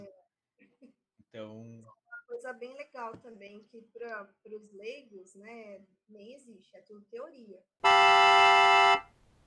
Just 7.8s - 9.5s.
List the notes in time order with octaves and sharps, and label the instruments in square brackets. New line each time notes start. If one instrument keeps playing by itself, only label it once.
[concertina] G4 F5 A5 B5 E6